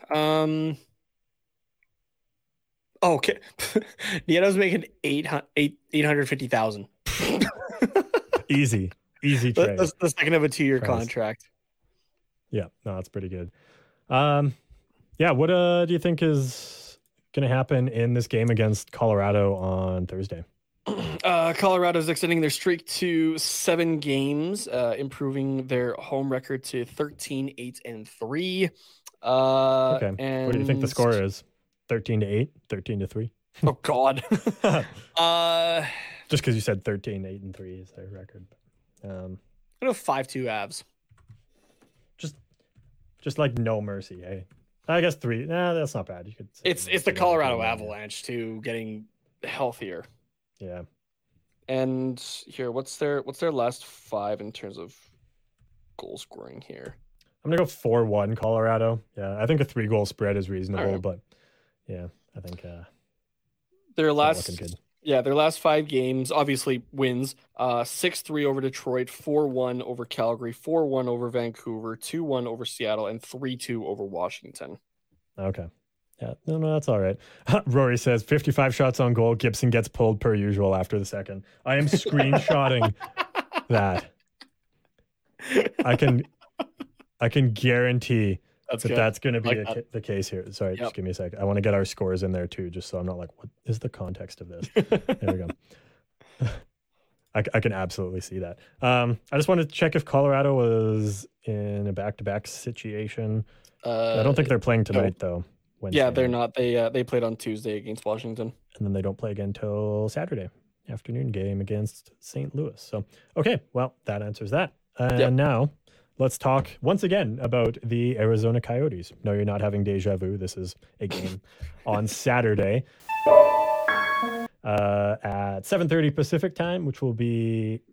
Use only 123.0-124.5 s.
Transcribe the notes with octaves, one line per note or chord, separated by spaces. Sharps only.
A5
D5 D#5 B5
C#6 G#6
A#3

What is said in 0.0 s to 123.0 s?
Um, oh, okay. Nieto's making eight eight eight hundred fifty thousand. easy, easy trade. That's the second of a two year Price. contract. Yeah, no, that's pretty good. Um, yeah, what uh do you think is going to happen in this game against Colorado on Thursday? Uh, Colorado's extending their streak to seven games, uh, improving their home record to 13, 8, and 3. Uh, Okay, And, what do you think the score is? Thirteen to eight, 13 to three. Oh, God. uh, Just because you said 13, 8, and three is their record. Um, I know 5 2 abs. just, just like no mercy, hey. I guess three. Nah, that's not bad. You could. say It's it's the Colorado. Avalanche, too, getting healthier. Yeah, And here, what's their what's their last five in terms of goal scoring here? I'm gonna go four one Colorado. Yeah, I think a three goal spread is reasonable, Alright. but yeah, I think uh, Their last. Yeah, their last five games, obviously wins. Uh, 6 3 over Detroit, 4 1 over Calgary, 4 1 over Vancouver, 2 1 over Seattle, and 3 2 over Washington. Okay. Yeah, no, no, that's all right. Rory says 55 shots on goal. Gibson gets pulled per usual after the second. I am screenshotting that. I can, I can guarantee That's that good. that's going to be Like a that. the case here. Sorry, Yep. just give me a sec. I want to get our scores in there too, just so I'm not like, what is the context of this? there we go. I, I can absolutely see that. Um, I just wanted to check if Colorado was in a back-to-back situation. Uh, I don't think they're playing tonight though. Wednesday Yeah, they're not. They uh, they played on Tuesday against Washington. and then they don't play again till Saturday afternoon game against St. Louis. So, okay, well, that answers that. And Yep. now let's talk once again about the Arizona Coyotes. No, you're not having deja vu. This is a game on Saturday